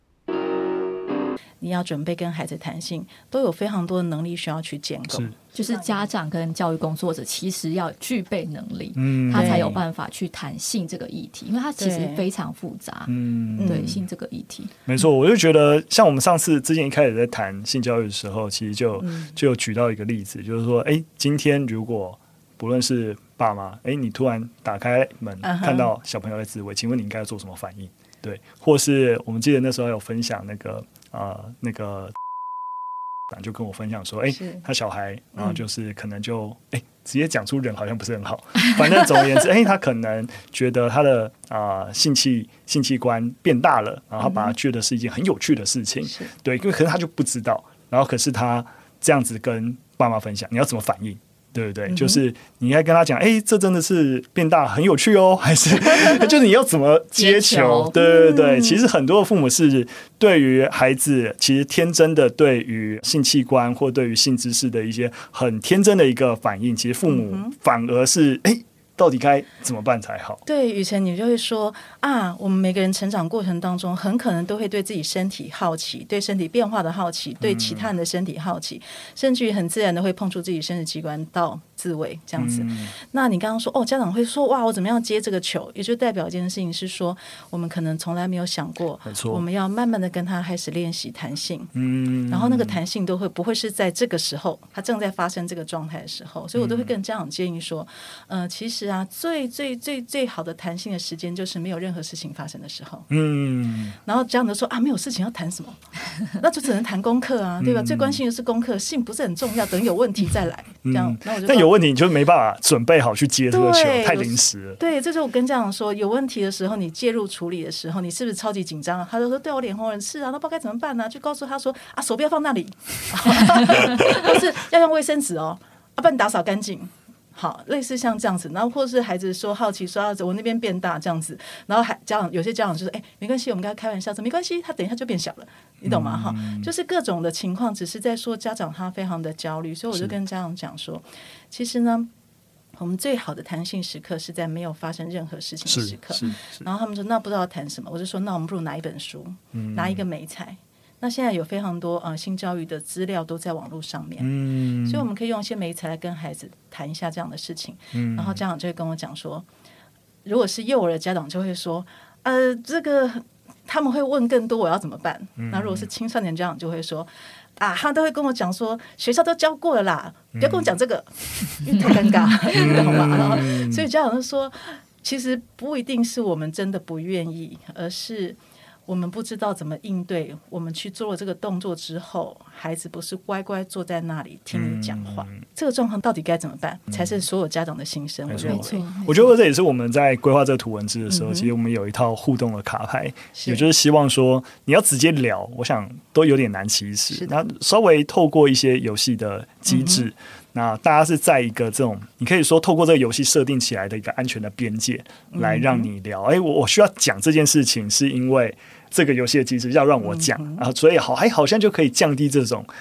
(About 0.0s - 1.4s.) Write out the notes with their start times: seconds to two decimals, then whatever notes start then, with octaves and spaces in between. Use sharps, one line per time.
0.28 F#2 E4 A#4
1.08 G2 C4 F#4 G#4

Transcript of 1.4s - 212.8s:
你要准备跟孩子谈性，都有非常多的能力需要去建构。是，就是家长跟教育工作者其实要具备能力，嗯，他才有办法去谈性这个议题，因为他其实非常复杂。嗯，对性这个议题，没错。我就觉得，像我们上次之前一开始在谈性教育的时候，其实就就有举到一个例子，就是说，哎，今天如果不论是爸妈，哎，你突然打开门看到小朋友在自慰，请问你应该要做什么反应？对，或是我们记得那时候有分享那个。呃，那个就跟我分享说，哎、欸，他小孩，然后就是可能就，哎、欸，直接讲出人好像不是很好，反正总而言之，哎、欸，他可能觉得他的啊、呃、性器性器官变大了，然后他把他觉得是一件很有趣的事情，嗯、对，因为可能他就不知道，然后可是他这样子跟爸妈分享，你要怎么反应？对不对？嗯、就是你应该跟他讲，哎，这真的是变大很有趣哦， 还是就是你要怎么接球？对对对，嗯、其实很多的父母是对于孩子，其实天真的对于性器官或对于性知识的一些很天真的一个反应，其实父母反而是哎。到底该怎么办才好？对，雨辰，你就会说啊，我们每个人成长过程当中，很可能都会对自己身体好奇，对身体变化的好奇，对其他人的身体好奇，嗯、甚至于很自然的会碰触自己生殖器官到自慰这样子。嗯、那你刚刚说哦，家长会说哇，我怎么样接这个球？也就代表一件事情是说，我们可能从来没有想过，我们要慢慢的跟他开始练习弹性，嗯，然后那个弹性都会不会是在这个时候，他正在发生这个状态的时候，所以我都会跟家长建议说，嗯、呃，其实。啊，最最最最好的弹性的时间就是没有任何事情发生的时候。嗯，然后家长都说啊，没有事情要谈什么，那就只能谈功课啊，对吧？嗯、最关心的是功课，性不是很重要，等有问题再来。这样，那、嗯、我就但有问题你就没办法准备好去接这个球，太临时了。对，这就是我跟家长说，有问题的时候，你介入处理的时候，你是不是超级紧张？他就说对我脸红人赤啊，那不知道该怎么办呢、啊？就告诉他说啊，手不要放那里，都是要用卫生纸哦，啊，不然打扫干净。好，类似像这样子，然后或是孩子说好奇说啊，我那边变大这样子，然后还家长有些家长就说，哎，没关系，我们跟他开玩笑说没关系，他等一下就变小了，你懂吗？哈、嗯，就是各种的情况，只是在说家长他非常的焦虑，所以我就跟家长讲说，其实呢，我们最好的弹性时刻是在没有发生任何事情的时刻。然后他们说那不知道谈什么，我就说那我们不如拿一本书，嗯、拿一个媒材。那现在有非常多呃性教育的资料都在网络上面，嗯，所以我们可以用一些媒材来跟孩子谈一下这样的事情，嗯，然后家长就会跟我讲说，如果是幼儿的家长就会说，呃，这个他们会问更多我要怎么办？嗯，那如果是青少年家长就会说，啊，他都会跟我讲说学校都教过了啦，不要跟我讲这个，因为太尴尬，嗯、懂吗？然 后所以家长就说，其实不一定是我们真的不愿意，而是。我们不知道怎么应对。我们去做了这个动作之后，孩子不是乖乖坐在那里听你讲话，嗯、这个状况到底该怎么办？才是所有家长的心声。我觉得，我觉得这也是我们在规划这个图文字的时候，嗯、其实我们有一套互动的卡牌，也就是希望说你要直接聊，我想都有点难启齿。那稍微透过一些游戏的机制，那大家是在一个这种，你可以说透过这个游戏设定起来的一个安全的边界，来让你聊。哎、嗯哼，我我需要讲这件事情，是因为。这个游戏的机制要让我讲、嗯、哼啊，所以好还好像就可以降低这种